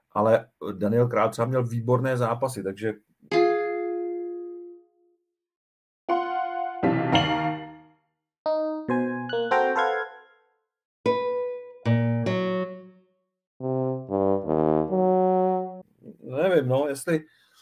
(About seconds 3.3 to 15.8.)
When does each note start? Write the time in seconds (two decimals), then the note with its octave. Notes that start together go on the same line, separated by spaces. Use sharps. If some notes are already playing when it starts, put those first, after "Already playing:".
3.31 F4 G#4
6.09 F4 F5 F#5 C6
6.83 B1 C3 E3 F5 A5 B6
7.12 D#2 F5 A#5 A6 C7 F#7
8.46 D#4
8.89 B2 C5 G#5
9.29 A#3 F#6
9.51 C4 F#4 A4 C5 G5 A#5
9.76 A4 B4 C5 F5 F#5 G#6
11.06 B4
11.85 A#2
12.26 F#3
13.61 C3
14.10 G2
14.45 D#2
14.91 F#3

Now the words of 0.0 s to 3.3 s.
ale Daniel Král třeba měl výborné zápasy, takže